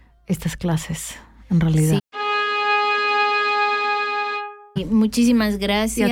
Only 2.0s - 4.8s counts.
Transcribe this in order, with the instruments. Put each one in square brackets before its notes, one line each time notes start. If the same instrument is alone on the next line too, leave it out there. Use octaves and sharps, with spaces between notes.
[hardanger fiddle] G#4 G#5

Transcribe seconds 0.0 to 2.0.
estas clases, en realidad.